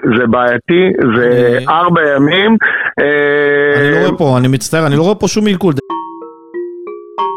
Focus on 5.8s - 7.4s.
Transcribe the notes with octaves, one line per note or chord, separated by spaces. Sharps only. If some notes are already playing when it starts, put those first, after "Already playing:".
Already playing: G4
E4 A#5 C#6
A#4
F4
G#4
G4 A#5 C#6